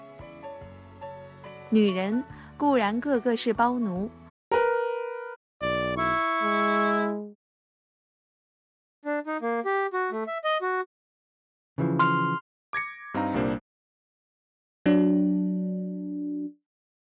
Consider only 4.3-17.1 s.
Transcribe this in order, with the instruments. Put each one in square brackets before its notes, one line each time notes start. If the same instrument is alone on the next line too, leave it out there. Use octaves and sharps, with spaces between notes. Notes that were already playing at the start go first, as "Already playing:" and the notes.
[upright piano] A#4 B4
[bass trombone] B1 [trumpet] D5
[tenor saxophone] E4 [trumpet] C#6
[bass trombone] G#3
[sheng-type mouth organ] D4
D#4
A#3
G4
F#4
A3
E5
D#5
F#4
[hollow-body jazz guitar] C#3 E3 F3
[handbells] C6 F6
[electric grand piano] D6 G#6 A#6 C#7
G2 C4 D#4 F5 A#5
C2 A#2 G3 A#3 D4 C5
[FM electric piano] F#3 D4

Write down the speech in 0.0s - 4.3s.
女人固然个个是包奴，